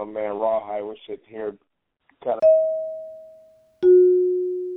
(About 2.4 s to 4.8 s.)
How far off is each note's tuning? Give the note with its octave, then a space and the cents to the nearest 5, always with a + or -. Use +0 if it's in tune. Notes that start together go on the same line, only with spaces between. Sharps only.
D#5 +40
F#4 -35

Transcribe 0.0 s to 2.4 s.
my man Rawhide were sitting here, kind